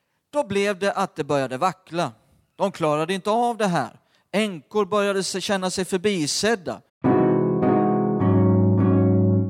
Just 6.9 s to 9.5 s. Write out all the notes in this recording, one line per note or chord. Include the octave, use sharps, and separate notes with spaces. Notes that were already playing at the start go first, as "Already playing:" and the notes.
C3 E3 G#3 D#4 F#4
C3 E3 G#3 D#4 F#4
G#2 F#3 C#4
G#2 F#3 C#4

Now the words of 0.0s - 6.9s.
då blev det att det började vackla. De klarade inte av det här. Änkor började känna sig förbisedda.